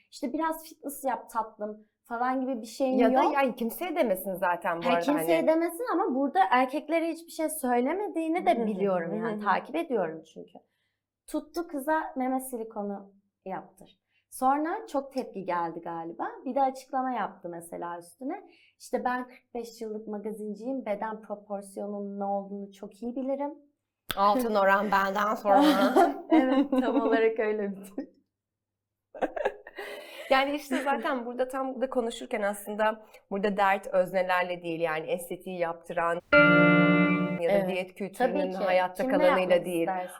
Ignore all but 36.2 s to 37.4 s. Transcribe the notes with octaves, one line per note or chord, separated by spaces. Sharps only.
D#3 F3 F#3 D4 D5 F6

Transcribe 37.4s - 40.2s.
ya da Evet. diyet Tabii kültürünün ki. hayatta Kim ne kalanıyla değil. isterse.